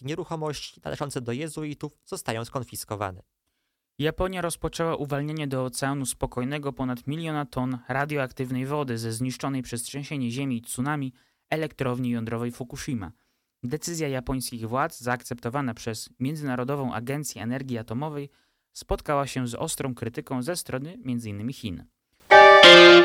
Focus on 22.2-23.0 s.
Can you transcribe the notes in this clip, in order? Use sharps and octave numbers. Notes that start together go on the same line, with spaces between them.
G4 D5 D#5 G#5 C#7
F3 C5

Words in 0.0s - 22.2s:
i nieruchomości należące do jezuitów zostają skonfiskowane. Japonia rozpoczęła uwalnianie do Oceanu Spokojnego ponad miliona ton radioaktywnej wody ze zniszczonej przez trzęsienie ziemi i tsunami elektrowni jądrowej Fukushima. Decyzja japońskich władz, zaakceptowana przez Międzynarodową Agencję Energii Atomowej, spotkała się z ostrą krytyką ze strony m.in. Chin.